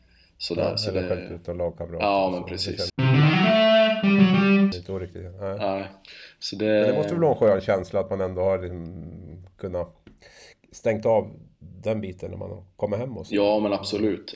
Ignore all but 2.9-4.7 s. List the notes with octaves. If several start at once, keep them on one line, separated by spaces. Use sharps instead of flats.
C3
D3
D#3
F#3
A3
G3
F#3
G3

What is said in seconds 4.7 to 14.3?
Det inte riktigt. Nej. Nej. Så det... Men det måste väl vara en skön känsla att man ändå har liksom kunnat stängt av den biten när man kommer hem och så. Ja, men absolut.